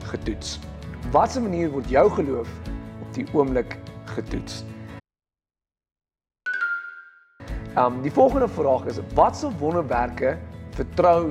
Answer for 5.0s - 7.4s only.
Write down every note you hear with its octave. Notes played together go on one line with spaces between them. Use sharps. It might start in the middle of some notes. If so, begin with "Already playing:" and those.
F#6
G6
F6